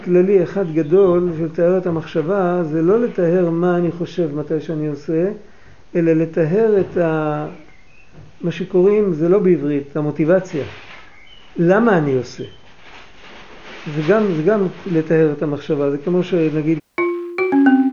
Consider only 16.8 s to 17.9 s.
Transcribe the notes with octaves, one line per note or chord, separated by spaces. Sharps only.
F4
F#4
C#4
C4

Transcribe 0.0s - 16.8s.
כללי אחד גדול של את המחשבה, זה לא לתאר מה אני חושב מתי שאני עושה, אלא לתאר את ה... מה שקוראים, זה לא בעברית, המוטיבציה. למה אני עושה? זה גם, זה גם לתאר את המחשבה, זה כמו שנגיד